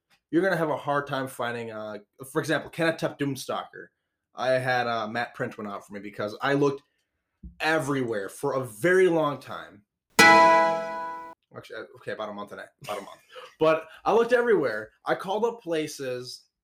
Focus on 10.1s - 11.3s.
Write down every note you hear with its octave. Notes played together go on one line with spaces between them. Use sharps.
E4 B4 G#5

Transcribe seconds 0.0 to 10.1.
you're gonna have a hard time finding, uh, for example, Canoptek Doomstalker. I had uh, Matt print one out for me because I looked everywhere for a very long time.